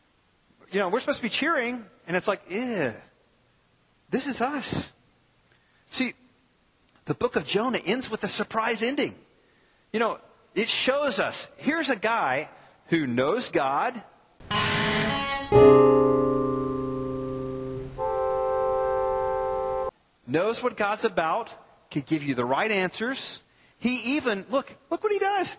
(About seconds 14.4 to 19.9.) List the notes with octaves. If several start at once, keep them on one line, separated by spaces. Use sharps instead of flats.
G#3 A3
C#4
C3 D4 G#4
G4 A4 C5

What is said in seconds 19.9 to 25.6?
knows what God's about, can give you the right answers. He even, look, look what he does.